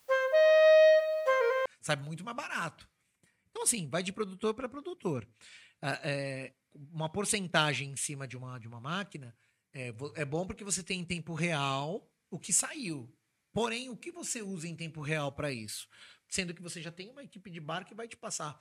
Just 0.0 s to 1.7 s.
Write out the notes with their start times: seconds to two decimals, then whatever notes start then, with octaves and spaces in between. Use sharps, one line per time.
0.09 C5
0.32 D#5
1.26 C5
1.41 A#4
1.50 C5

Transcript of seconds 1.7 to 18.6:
Sabe, muito mais barato. Então, assim, vai de produtor para produtor. Ah, é, uma porcentagem em cima de uma, de uma máquina é, é bom porque você tem em tempo real o que saiu. Porém, o que você usa em tempo real para isso? Sendo que você já tem uma equipe de bar que vai te passar.